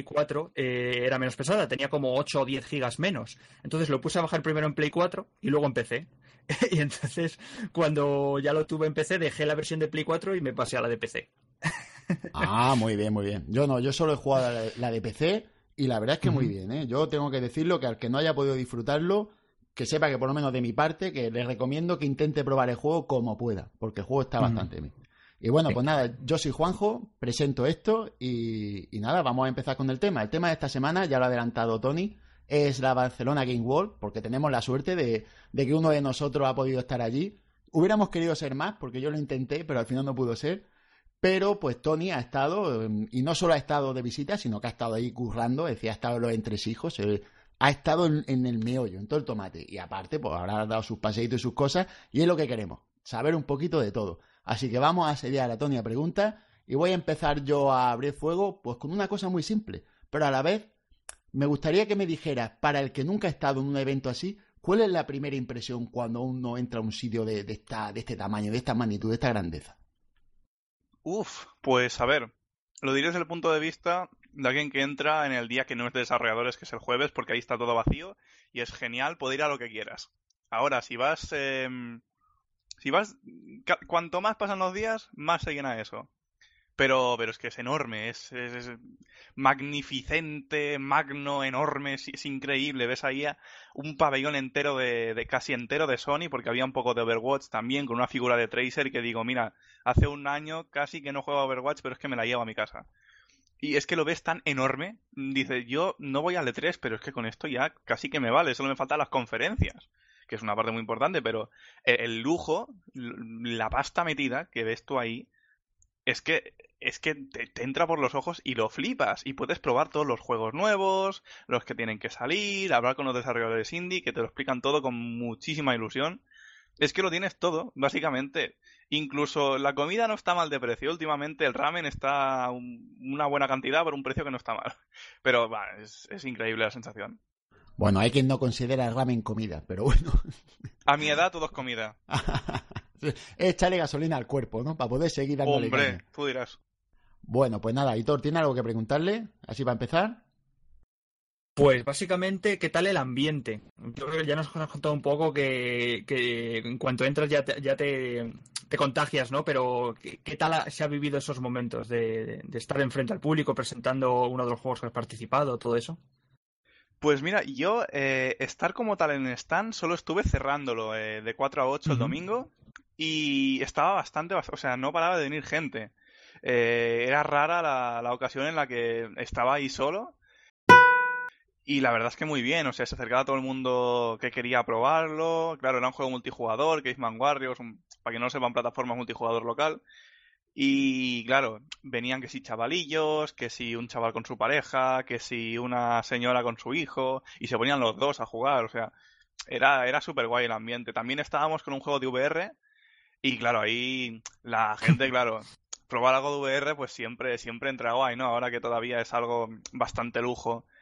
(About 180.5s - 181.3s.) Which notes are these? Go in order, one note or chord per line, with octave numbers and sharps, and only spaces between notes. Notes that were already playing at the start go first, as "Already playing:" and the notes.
B4